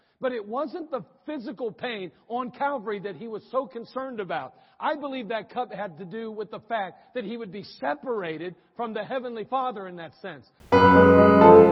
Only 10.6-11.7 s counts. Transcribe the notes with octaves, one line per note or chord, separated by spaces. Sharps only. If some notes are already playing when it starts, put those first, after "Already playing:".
F#2 B4
G#3
G#3
F3 A4